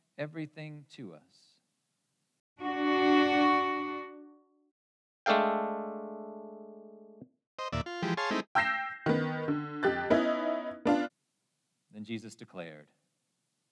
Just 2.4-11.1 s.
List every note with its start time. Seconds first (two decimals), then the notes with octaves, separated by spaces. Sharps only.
2.60 D4 F#4
5.26 G#3 A3 D4 A4 F5 G5
7.59 C5 D#5
7.73 D#2 A#2 D5 E5
7.86 F4
8.02 E3 F3 G#3 G4
8.17 G#4 C#5 F5 A5 C6
8.31 G#3 A3 C4 D#4 E4
8.55 G5 E6 G6 A#6 C7 E7
9.06 D#3 B3
9.48 D3
9.83 F2 G4 F#6 A6
10.10 B3 C#4 D#4 E4
10.85 B3 D4 F4